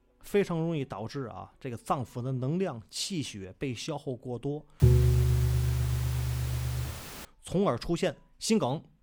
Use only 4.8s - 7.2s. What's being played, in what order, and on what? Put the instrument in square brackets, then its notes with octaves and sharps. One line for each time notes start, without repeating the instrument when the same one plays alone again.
[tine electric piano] D2 B2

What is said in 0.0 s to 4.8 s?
非常容易导致啊这个脏腑的能量气血被消耗过多，